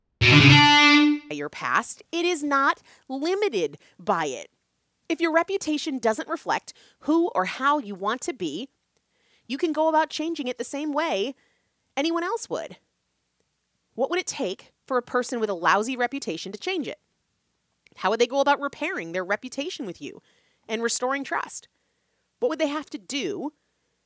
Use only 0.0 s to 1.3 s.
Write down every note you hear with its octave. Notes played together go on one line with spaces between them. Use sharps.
B2
D3
C#3
D4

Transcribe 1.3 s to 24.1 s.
your past, it is not limited by it. If your reputation doesn't reflect who or how you want to be, you can go about changing it the same way anyone else would. What would it take for a person with a lousy reputation to change it? How would they go about repairing their reputation with you and restoring trust? What would they have to do